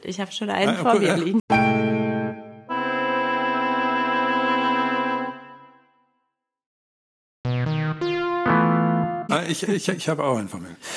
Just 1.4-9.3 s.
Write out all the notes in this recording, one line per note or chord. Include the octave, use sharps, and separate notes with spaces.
A2 C3 G#3 A4 G5 D7
C#3 B3 C4 E4
B2
D#3
F4
E3 A3 B3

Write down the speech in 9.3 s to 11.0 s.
Ah, ich, ich, ich habe auch einen vor mir.